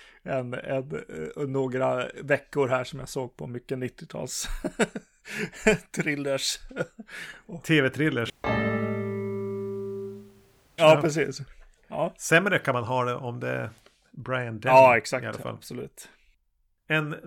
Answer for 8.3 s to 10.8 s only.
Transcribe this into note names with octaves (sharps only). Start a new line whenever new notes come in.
A2 G3 G#3 A4 D#5